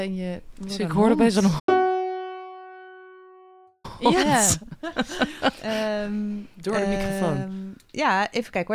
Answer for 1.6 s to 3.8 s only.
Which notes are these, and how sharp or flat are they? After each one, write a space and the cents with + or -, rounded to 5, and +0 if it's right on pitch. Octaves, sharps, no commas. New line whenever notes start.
F#4 +10